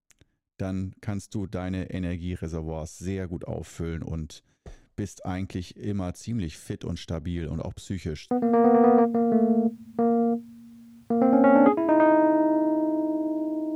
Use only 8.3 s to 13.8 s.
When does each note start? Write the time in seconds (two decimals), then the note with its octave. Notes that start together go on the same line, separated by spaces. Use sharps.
8.31 B3
8.42 A#3
8.53 A#3
8.64 B3
8.75 A#3
8.84 B3
8.98 A#3
9.15 A#3
9.32 A3
9.99 A#3
11.11 A#3
11.22 C4
11.33 C#4
11.44 C#4
11.56 D4
11.66 G#4
11.77 E4
11.89 D#4
12.00 D#4